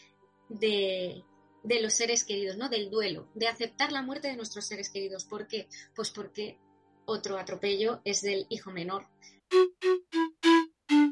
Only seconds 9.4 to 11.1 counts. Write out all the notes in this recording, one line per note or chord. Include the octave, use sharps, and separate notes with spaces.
F#4
F#4
E4
E4
D4